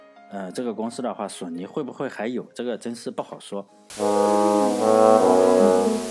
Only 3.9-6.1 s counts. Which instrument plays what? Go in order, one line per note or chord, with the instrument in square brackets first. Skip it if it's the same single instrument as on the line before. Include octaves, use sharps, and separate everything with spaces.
[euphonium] G#2 [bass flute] B4
[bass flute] B4
E4
E4
D#4
C#4
B3
[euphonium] A2
F#2
[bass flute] G#3
B3
A3